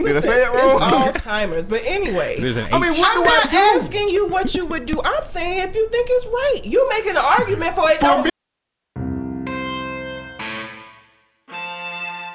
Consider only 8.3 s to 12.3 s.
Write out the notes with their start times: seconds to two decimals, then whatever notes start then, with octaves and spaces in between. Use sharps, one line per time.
8.96 C2 F2
9.47 C5
10.40 A2
11.48 F3 A5